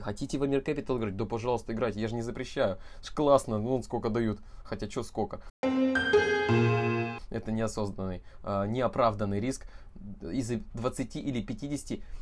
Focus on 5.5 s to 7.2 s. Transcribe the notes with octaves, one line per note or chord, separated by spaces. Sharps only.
C4
G6
G#4
A#2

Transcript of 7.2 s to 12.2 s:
Это неосознанный, э, неоправданный риск из 20 или 50